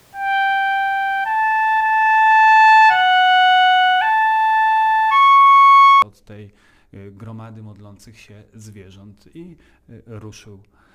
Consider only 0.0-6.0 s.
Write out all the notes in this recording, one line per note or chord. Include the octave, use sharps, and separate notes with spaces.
G5
A5
A5
F#5
A5
C#6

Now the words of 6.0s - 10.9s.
od tej e, gromady modlących się zwierząt i e, ruszył.